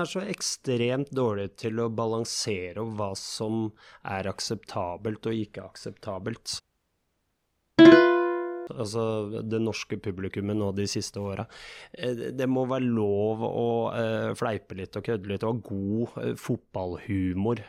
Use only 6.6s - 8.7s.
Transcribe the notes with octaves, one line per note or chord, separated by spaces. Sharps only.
E4
F4
B4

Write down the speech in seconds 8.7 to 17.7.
Altså det norske publikummet nå de siste åra. Det må være lov å eh, fleipe litt og kødde litt og ha god eh, fotballhumor